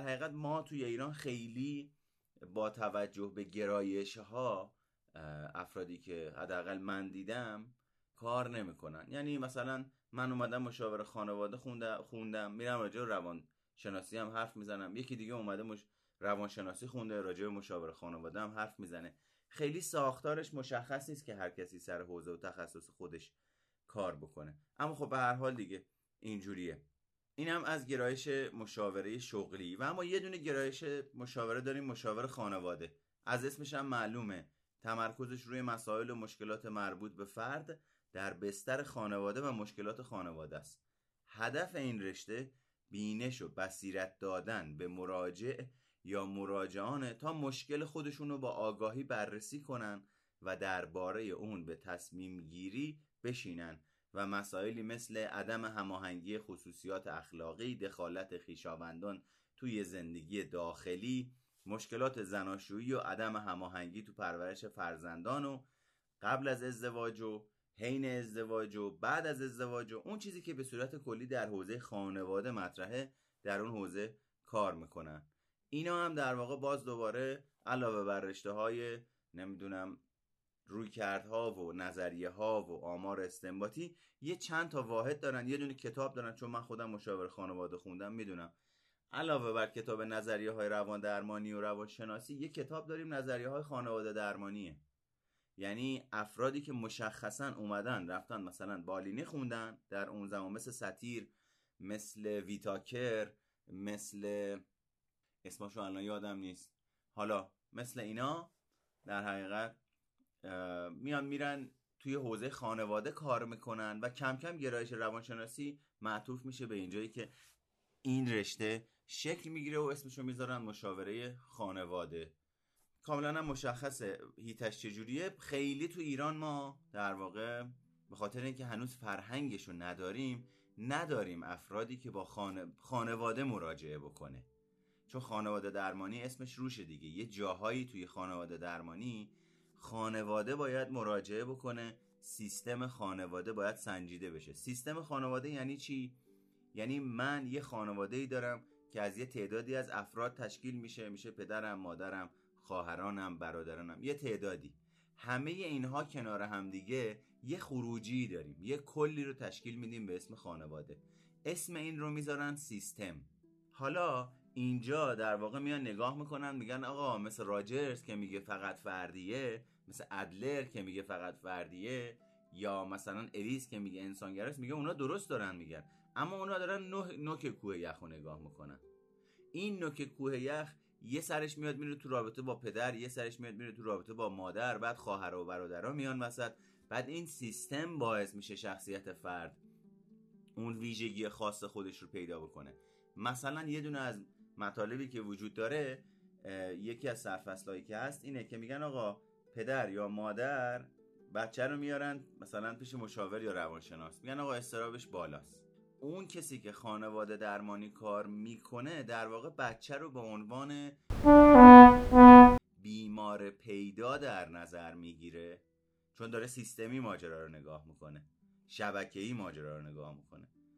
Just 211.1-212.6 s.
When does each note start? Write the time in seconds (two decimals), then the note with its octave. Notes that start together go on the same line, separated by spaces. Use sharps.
211.26 D4
211.55 B3
212.14 B3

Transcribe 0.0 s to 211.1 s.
حقیقت ما توی ایران خیلی با توجه به گرایش ها افرادی که حداقل من دیدم کار نمی‌کنن. یعنی مثلا من اومدم مشاور خانواده خوندم میرم راجع روان شناسی هم حرف می‌زنم. یکی دیگه اومده مش... روان شناسی خونده راجع مشاور خانواده هم حرف می‌زنه. خیلی ساختارش مشخص نیست که هر کسی سر حوزه و تخصص خودش کار بکنه. اما خب به هر حال دیگه اینجوریه. این هم از گرایش مشاوره شغلی. و اما یه دونه گرایش مشاوره داریم مشاور خانواده. از اسمش هم معلومه. تمرکزش روی مسائل و مشکلات مربوط به فرد در بستر خانواده و مشکلات خانواده است. هدف این رشته بینش و بصیرت دادن به مراجع یا مراجعانه تا مشکل خودشون رو با آگاهی بررسی کنن و درباره اون به تصمیم گیری بشینن و مسائلی مثل عدم هماهنگی خصوصیات اخلاقی دخالت خیشاوندان توی زندگی داخلی مشکلات زناشویی و عدم هماهنگی تو پرورش فرزندان و قبل از ازدواج و حین ازدواج و بعد از ازدواج و اون چیزی که به صورت کلی در حوزه خانواده مطرحه در اون حوزه کار می‌کنن. اینا هم در واقع باز دوباره علاوه بر رشته های نمی‌دونم روی کردها و نظریه ها و آمار استنباطی یه چند تا واحد دارن یه دونه کتاب دارن چون من خودم مشاور خانواده خوندم می‌دونم. علاوه بر کتاب نظریه های روان درمانی و روان شناسی یه کتاب داریم نظریه های خانواده درمانیه. یعنی افرادی که مشخصا اومدن رفتن مثلا بالینی خوندن در اون زمان مثل ستیر مثل ویتاکر مثل اسمشو الان یادم نیست. حالا مثل اینا در حقیقت میان میرن توی حوزه خانواده کار می‌کنن و کم کم گرایش روانشناسی معطوف میشه به اینجایی که این رشته شکل می‌گیره و اسمشو می‌ذارن مشاوره خانواده. کاملا مشخصه. هیتش چجوریه؟ خیلی تو ایران ما در واقع به خاطر اینکه هنوز فرهنگش رو نداریم نداریم افرادی که با خانواده مراجعه بکنه. چون خانواده درمانی اسمش روشه دیگه. یه جاهایی توی خانواده درمانی خانواده باید مراجعه بکنه سیستم خانواده باید سنجیده بشه. سیستم خانواده یعنی چی؟ یعنی من یه خانواده ای دارم که از یه تعدادی از افراد تشکیل میشه میشه پدرم مادرم خواهرانم برادرانم. یه تعدادی. همه اینها کنار هم دیگه یه خروجی داریم. یه کلی رو تشکیل میدیم به اسم خانواده. اسم این رو می‌ذارن سیستم. حالا اینجا در واقع میان نگاه می‌کنن میگن آقا مثل راجرز که میگه فقط فردیه مثل ادلر که میگه فقط فردیه یا مثلا الیس که میگه انسانگراست میگه اونا درست دارن میگن. اما اونا دارن نوک کوه یخ رو نگاه می‌کنن. این نوک کوه یخ یه سرش میاد میره تو رابطه با پدر یه سرش میاد میره تو رابطه با مادر بعد خواهر و برادرها میان وسط. بعد این سیستم باعث میشه شخصیت فرد اون ویژگی خاص خودش رو پیدا بکنه. مثلا یه دونه از مطالبی که وجود داره یکی از سرفصلهایی که هست اینه که میگن آقا پدر یا مادر بچه رو میارن مثلا پیش مشاور یا روانشناس. میگن آقا استرابش بالاست. اون کسی که خانواده درمانی کار می‌کنه در واقع بچه رو به عنوان